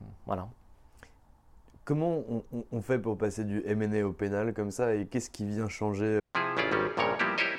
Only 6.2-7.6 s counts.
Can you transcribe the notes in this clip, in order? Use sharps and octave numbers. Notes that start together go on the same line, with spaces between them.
C3 F3 E4 G#4
A1 C#3 E4 F4 D5
G#1 D#3 G3 C#4
A#1 G2 A#2 C#3 A#4 C#5
F3 G3 A#3 B3 E4 G4
E4 G4 A#4 C5 C#5 D#5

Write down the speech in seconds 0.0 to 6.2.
voilà. Comment on, fait pour passer du MNE au pénal comme ça et qu'est-ce qui vient changer